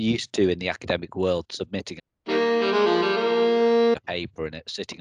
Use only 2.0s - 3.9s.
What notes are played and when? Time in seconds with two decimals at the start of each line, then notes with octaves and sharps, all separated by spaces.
2.28 D#3 G3 A#3
2.62 G3
2.72 G#3
2.86 F3
3.02 G3
3.17 A#3